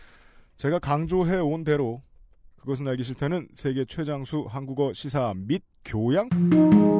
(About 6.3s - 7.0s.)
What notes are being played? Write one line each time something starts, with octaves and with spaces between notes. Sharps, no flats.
F3
D#4
G#3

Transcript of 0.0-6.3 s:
제가 강조해온 대로 그것은 알기 싫다는 세계 최장수 한국어 시사 및 교양